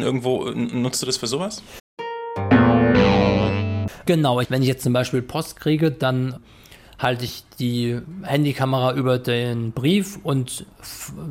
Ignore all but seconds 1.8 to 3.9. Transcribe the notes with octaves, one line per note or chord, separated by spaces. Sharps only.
A#4
G2 C4
E2 A#2 A3 G#5
B1 G2 B4
E5 E7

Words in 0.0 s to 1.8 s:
Irgendwo nutzt du das für sowas?